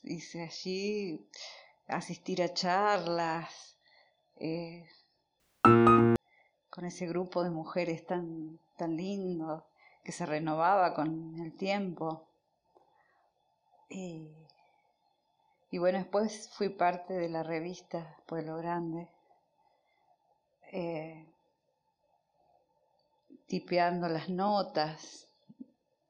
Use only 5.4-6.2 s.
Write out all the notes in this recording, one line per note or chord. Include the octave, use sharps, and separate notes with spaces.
A#2 E6
D#6
A#2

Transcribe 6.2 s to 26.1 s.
con ese grupo de mujeres tan, tan lindo que se renovaba con el tiempo. Y, bueno, después fui parte de la revista Pueblo Grande, eh, tipeando las notas.